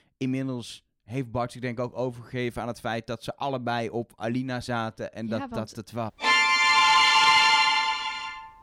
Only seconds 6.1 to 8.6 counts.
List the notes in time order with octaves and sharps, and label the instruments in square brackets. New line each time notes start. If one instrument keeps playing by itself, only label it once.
[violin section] A5 C6 D6 F6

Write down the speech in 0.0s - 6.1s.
inmiddels heeft Bart zich denk ik ook overgegeven aan het feit dat ze allebei op Alina zaten en Ja, dat dat het was.